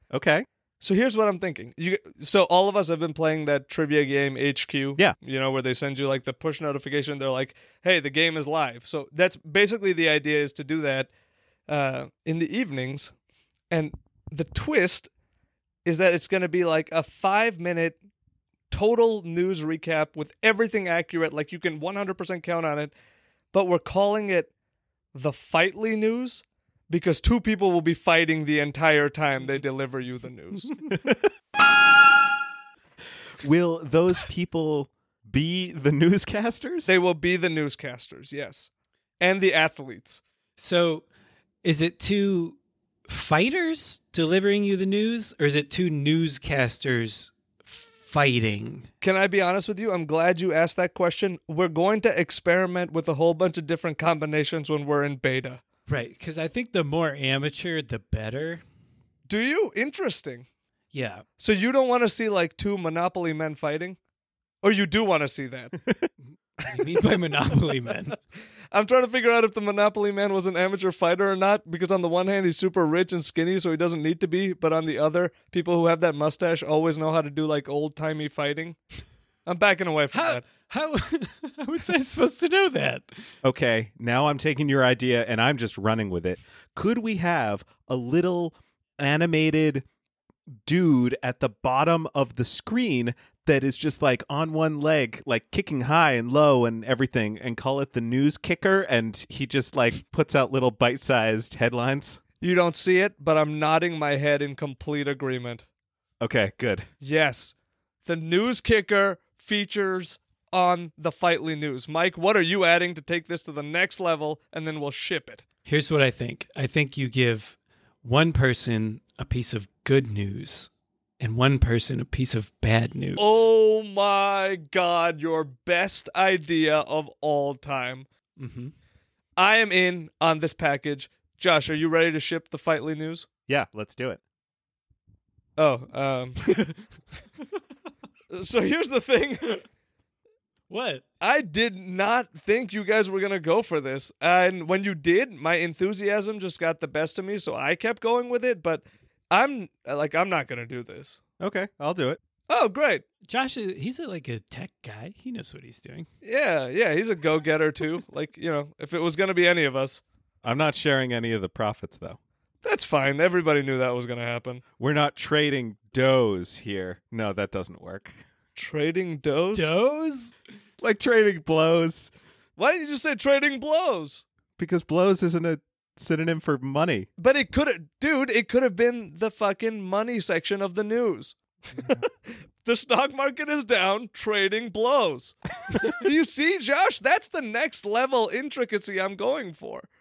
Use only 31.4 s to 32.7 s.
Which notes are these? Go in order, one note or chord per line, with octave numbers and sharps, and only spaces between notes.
G#5 F6